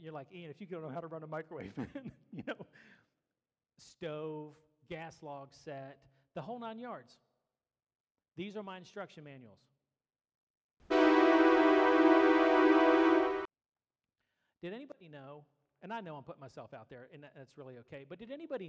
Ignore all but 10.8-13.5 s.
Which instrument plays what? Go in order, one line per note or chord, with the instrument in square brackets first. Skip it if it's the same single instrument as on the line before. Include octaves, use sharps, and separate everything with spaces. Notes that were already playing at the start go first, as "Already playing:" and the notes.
[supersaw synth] D#4 E4 F#4 G4 B4